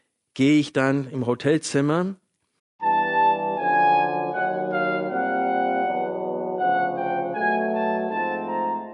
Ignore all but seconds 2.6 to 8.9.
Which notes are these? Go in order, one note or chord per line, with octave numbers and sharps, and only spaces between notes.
G2 E3 G3 B3 A5
F#2 D3 F3 G#5
D#2 D#3 F#3 F#5
F5
A#2 G3 C4 F#5
E2 B2 F#3
D2 C#3 F3 F#5
G5
B2 F#3 A3 G#5
A5
G#2 F3 A3 C4 A5
A#5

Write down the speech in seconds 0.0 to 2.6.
gehe ich dann im Hotelzimmer